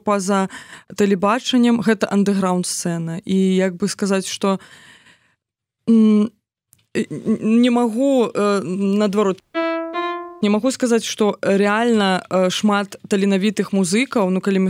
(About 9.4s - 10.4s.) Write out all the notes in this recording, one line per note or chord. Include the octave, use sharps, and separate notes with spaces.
E4
F4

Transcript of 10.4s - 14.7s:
не могу сказаць что реально шмат таленавітых музыкаў ну калі мы